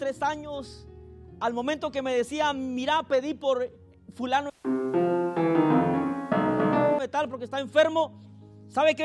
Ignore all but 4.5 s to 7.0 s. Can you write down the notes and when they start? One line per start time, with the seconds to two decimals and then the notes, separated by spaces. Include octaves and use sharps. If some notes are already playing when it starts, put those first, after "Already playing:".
4.65 C3
4.94 F3
5.36 E3
5.55 D#3
5.70 F2
5.94 C#4
6.32 B1
6.60 B1
6.73 D4